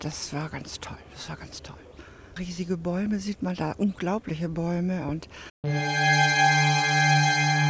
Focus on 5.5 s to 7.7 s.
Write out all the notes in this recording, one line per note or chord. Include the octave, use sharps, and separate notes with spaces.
D3 G5 G#5 C7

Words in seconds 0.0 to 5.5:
Das war ganz toll. Das war ganz toll riesige Bäume sieht man da, unglaubliche Bäume und